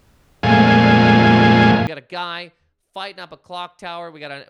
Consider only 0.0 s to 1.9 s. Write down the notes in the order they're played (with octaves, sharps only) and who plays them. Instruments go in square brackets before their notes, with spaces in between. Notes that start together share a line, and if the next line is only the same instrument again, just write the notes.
[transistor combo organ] F2 A#2 G#3 A3 F5 G#5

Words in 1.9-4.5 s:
got a guy fighting up a clock tower. We got